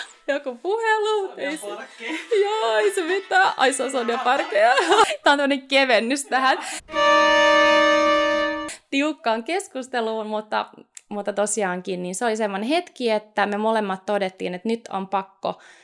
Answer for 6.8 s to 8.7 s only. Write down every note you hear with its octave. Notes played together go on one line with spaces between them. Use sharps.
D#4 D5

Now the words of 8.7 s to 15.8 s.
tiukkaan keskusteluun, mutta mutta tosiaankin niin se oli semmoinen hetki, että me molemmat todettiin, että nyt on pakko